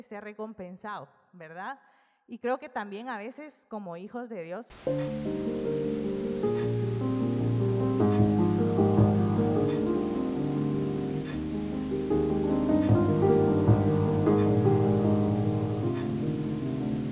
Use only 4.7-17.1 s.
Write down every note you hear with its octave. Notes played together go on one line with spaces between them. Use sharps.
D3 C5
D2
G3 D#4
A#3
D3 A#4
D2
G3
A#3
A#2 G#4
A#1
G3
C4
A#2
A#1
G3
C4
G#2 G#4
G#1
F3
A#3
G#2 G4
G#1
F3
A#3
D3 G#4
D2
F4
G3 G4
C4
D3
D2
G3
C4
D#3
D#2
G#3
C4
D#3 G4
D#2 G#4
G#3 G4
D4
C4 D#4
G2 D#4
G#1
F4
D#3
G4
A#3
G2
G#1
D#3
A#3
G#2 G#4
A#1
D#3 G4
G#3
G#2 D#4
A#1
D#3
G#3
C3 F4
D2
D#3
D2
C3
D2